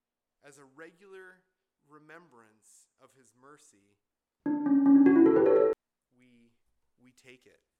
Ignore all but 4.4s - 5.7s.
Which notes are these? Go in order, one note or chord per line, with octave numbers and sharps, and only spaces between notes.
D4
C#4
C#4
D4
F#4
E4
F#4 A4
G4 B4
A4 C#5
A4 C#5